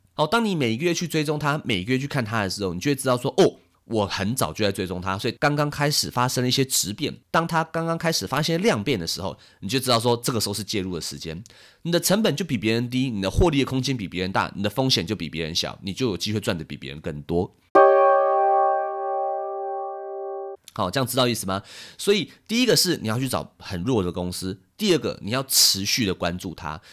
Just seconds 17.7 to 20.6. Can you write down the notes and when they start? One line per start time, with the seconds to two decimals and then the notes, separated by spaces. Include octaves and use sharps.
17.75 G4 C#5 D#5